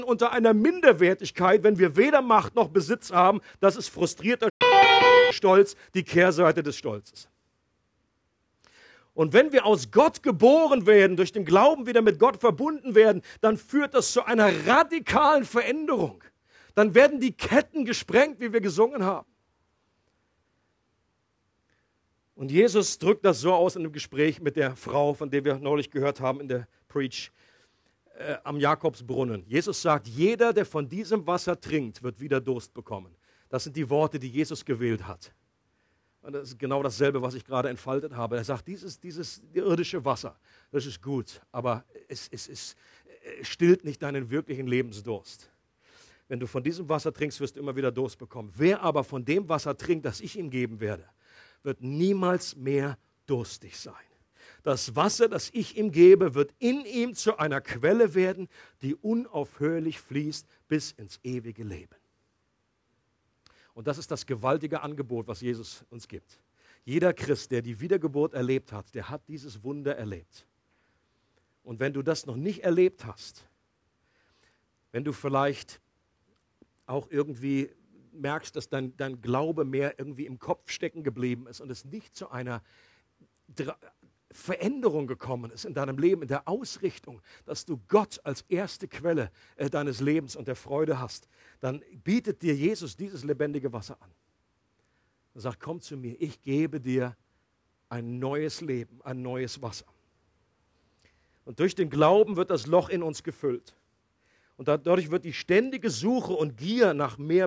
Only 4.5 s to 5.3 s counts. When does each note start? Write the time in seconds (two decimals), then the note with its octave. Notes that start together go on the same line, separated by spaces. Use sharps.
4.62 B4
4.72 G4
4.83 A#4
5.02 B4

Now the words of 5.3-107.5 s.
Stolz, die Kehrseite des Stolzes. Und wenn wir aus Gott geboren werden, durch den Glauben wieder mit Gott verbunden werden, dann führt das zu einer radikalen Veränderung. Dann werden die Ketten gesprengt, wie wir gesungen haben. Und Jesus drückt das so aus in einem Gespräch mit der Frau, von der wir neulich gehört haben in der Preach äh, am Jakobsbrunnen. Jesus sagt, jeder, der von diesem Wasser trinkt, wird wieder Durst bekommen. Das sind die Worte, die Jesus gewählt hat. Und das ist genau dasselbe, was ich gerade entfaltet habe. Er sagt, dieses, dieses irdische Wasser, das ist gut, aber es, es, es stillt nicht deinen wirklichen Lebensdurst. Wenn du von diesem Wasser trinkst, wirst du immer wieder Durst bekommen. Wer aber von dem Wasser trinkt, das ich ihm geben werde, wird niemals mehr durstig sein. Das Wasser, das ich ihm gebe, wird in ihm zu einer Quelle werden, die unaufhörlich fließt bis ins ewige Leben. Und das ist das gewaltige Angebot, was Jesus uns gibt. Jeder Christ, der die Wiedergeburt erlebt hat, der hat dieses Wunder erlebt. Und wenn du das noch nicht erlebt hast, wenn du vielleicht auch irgendwie merkst, dass dein, dein Glaube mehr irgendwie im Kopf stecken geblieben ist und es nicht zu einer Veränderung gekommen ist in deinem Leben, in der Ausrichtung, dass du Gott als erste Quelle äh, deines Lebens und der Freude hast, dann bietet dir Jesus dieses lebendige Wasser an. Er sagt, komm zu mir, ich gebe dir ein neues Leben, ein neues Wasser. Und durch den Glauben wird das Loch in uns gefüllt. Und dadurch wird die ständige Suche und Gier nach mehr